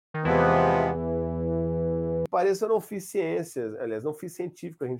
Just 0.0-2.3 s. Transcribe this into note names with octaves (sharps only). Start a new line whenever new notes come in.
D#3
E2 C3 E3 F3 G#3 B3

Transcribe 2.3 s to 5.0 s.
pareça, eu não fiz ciências, aliás, não fiz científico, a gente